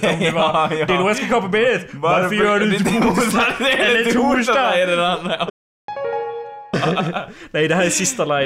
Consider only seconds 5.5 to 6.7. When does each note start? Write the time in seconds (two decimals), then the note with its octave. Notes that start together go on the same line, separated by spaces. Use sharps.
5.88 G#5
5.96 C#5
6.05 A#4
6.13 G#5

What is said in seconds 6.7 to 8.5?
Nej, det här är sista linen.